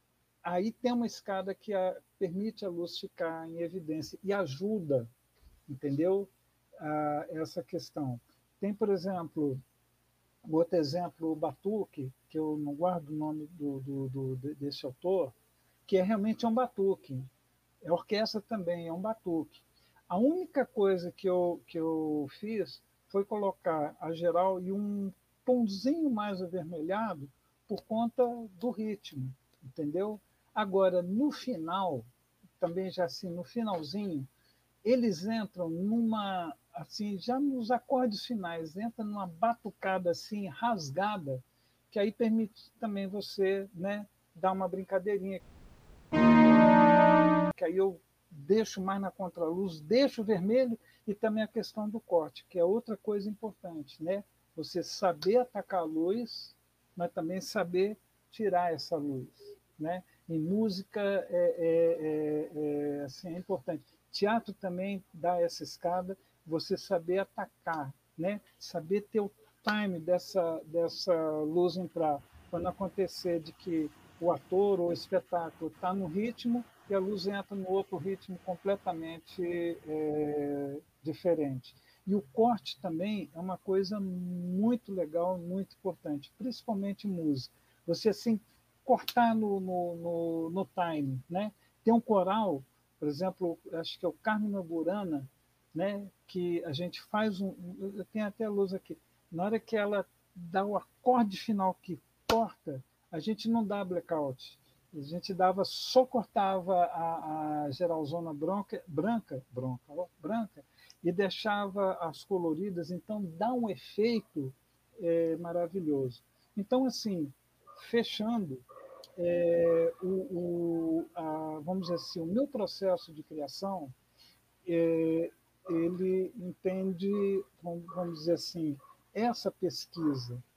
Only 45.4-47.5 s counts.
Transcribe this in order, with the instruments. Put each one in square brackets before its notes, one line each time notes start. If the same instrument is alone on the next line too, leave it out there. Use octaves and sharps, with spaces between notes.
[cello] D#2 F4 [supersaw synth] D#4
[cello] F3 [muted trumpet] D4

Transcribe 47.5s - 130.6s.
que aí eu deixo mais na contraluz deixo vermelho e também a questão do corte que é outra coisa importante né? Você saber atacar a luz mas também saber tirar essa luz né em música é, é, é, é assim é importante teatro também dá essa escada você saber atacar, né? saber ter o time dessa, dessa luz entrar, quando acontecer de que o ator ou o espetáculo está no ritmo e a luz entra no outro ritmo completamente é, diferente. E o corte também é uma coisa muito legal, muito importante, principalmente música. Você assim cortar no, no, no, no time, né? Tem um coral, por exemplo, acho que é o Carmen Burana, né, que a gente faz um. Eu tenho até a luz aqui. Na hora que ela dá o acorde final que corta, a gente não dá blackout. A gente dava, só cortava a, a geralzona branca, branca, branca, branca, e deixava as coloridas, então dá um efeito é, maravilhoso. Então, assim, fechando, é, o, o a, vamos dizer assim, o meu processo de criação, é, ele entende, vamos dizer assim, essa pesquisa,